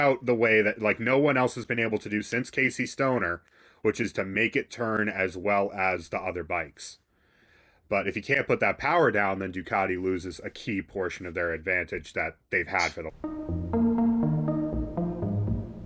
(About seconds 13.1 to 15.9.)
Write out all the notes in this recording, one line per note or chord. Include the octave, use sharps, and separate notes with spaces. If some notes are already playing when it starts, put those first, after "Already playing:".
D#4
F2
A#3
A#3
D#3
D#4
A#1
F3
G#2
A#1